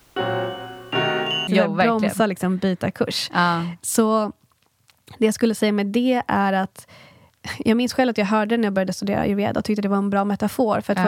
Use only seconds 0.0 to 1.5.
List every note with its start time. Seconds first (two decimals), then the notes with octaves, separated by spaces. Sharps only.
0.16 A#2 F#3 C4 F#4 F#7
0.92 C3 D#3 A3 D#4 F#4 F7
1.27 F7
1.31 F#7